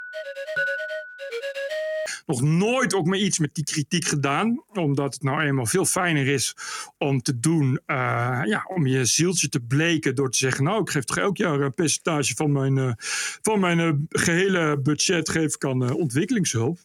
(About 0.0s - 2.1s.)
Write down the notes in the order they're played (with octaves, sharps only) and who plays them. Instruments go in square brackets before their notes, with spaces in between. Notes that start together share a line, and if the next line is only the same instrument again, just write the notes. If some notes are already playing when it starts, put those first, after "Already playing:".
Already playing: [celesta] F#6
[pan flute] D#5
C#5
C#5
D#5
[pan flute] C#5 [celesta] F#6
[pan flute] C#5
D#5
D#5
C#5
A#4
C#5
C#5
D#5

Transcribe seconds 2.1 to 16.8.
nog nooit ook maar iets met die kritiek gedaan, omdat het nou eenmaal veel fijner is om te doen. Uh, ja, om je zieltje te bleken door te zeggen: Nou, ik geef toch elk jaar een percentage van mijn, uh, van mijn gehele budget geef ik aan ontwikkelingshulp.